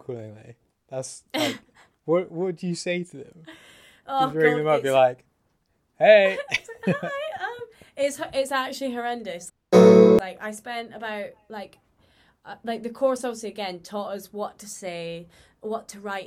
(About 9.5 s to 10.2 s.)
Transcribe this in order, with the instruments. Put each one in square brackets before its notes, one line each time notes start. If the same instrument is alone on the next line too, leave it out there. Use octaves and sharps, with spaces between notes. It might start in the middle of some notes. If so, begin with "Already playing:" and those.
[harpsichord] B1 A2 F#3 B3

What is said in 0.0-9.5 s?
calling me. That's like, what what do you say to them? Oh, Just ring God, them up, be it's- like, hey. Hi, um, it's it's actually horrendous.